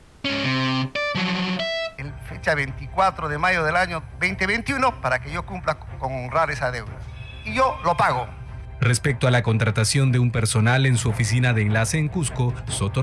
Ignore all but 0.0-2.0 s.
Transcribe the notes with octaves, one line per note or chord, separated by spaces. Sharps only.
G#2 C#4
C3
D5
F3 F#3
E5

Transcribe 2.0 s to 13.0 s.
fecha 24 de mayo del año 2021 para que yo cumpla con honrar esa deuda. Y yo lo pago. Respecto a la contratación de un personal en su oficina de enlace en Cusco, Soto